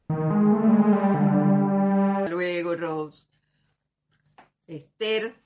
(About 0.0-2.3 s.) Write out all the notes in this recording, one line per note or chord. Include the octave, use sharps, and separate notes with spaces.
D#3
G#3
A3
G3
G#3
G3
D3
G3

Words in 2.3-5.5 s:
luego, Rose. Esther